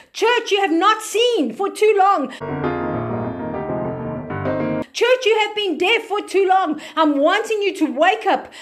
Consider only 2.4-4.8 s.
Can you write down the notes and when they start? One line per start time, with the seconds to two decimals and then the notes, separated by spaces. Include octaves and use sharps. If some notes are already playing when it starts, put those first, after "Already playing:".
Already playing: G1 A#4
2.48 F2 D3
2.63 F2 F4 G#4
2.78 D#3 A#3
2.94 A#1
3.09 G#2 G3 A#3
3.24 F2
3.39 D#3 A#3
3.54 D2 D#4 G4
3.69 C3 F3 G#3
3.85 F1
3.99 D#2 D#3
4.15 G1
4.30 G2 D3
4.45 G1 C4 D#4
4.60 D#3 A#3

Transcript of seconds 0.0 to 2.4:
Church, you have not seen for too long.